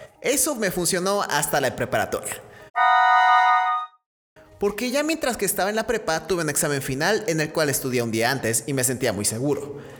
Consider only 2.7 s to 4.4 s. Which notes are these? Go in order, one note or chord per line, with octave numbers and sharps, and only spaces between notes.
F5 F#5 A#5 B5 D#6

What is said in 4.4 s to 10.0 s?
Porque ya mientras que estaba en la prepa tuve un examen final en el cual estudié un día antes y me sentía muy seguro.